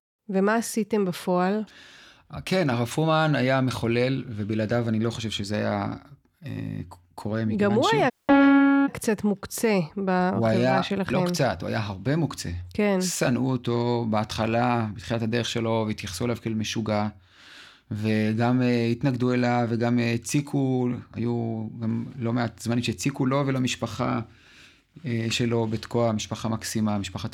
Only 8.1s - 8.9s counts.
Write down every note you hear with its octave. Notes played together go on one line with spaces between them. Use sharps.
C#4